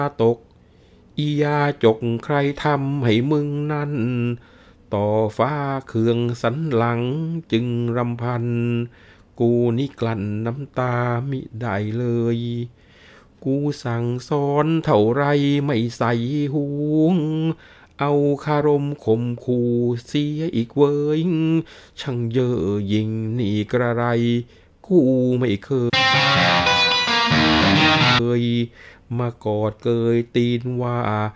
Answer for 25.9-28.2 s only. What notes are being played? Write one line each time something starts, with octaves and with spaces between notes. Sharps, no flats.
C4
C#3
F2
B4
B5
A#3
D#2
G2
D#3
B2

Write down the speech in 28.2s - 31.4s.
ยมากอดเกยตีนว่า